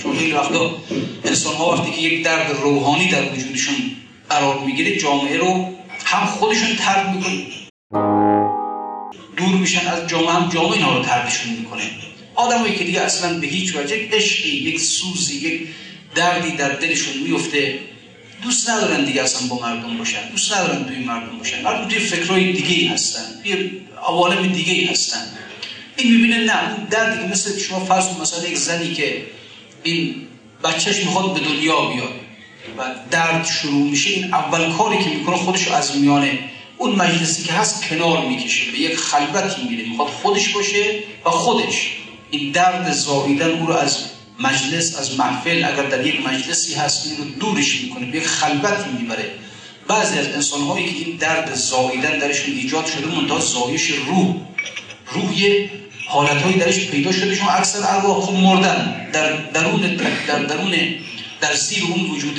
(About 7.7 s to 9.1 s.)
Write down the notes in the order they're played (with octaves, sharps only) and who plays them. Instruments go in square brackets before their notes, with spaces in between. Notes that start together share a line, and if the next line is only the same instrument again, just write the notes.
[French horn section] G#2 [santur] G#3 B3 D#4 G4